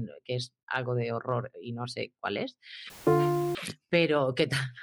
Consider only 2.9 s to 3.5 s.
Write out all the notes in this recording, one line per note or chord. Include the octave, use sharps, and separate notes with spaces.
D3 F4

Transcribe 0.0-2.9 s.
que es algo de horror y no sé cuál es,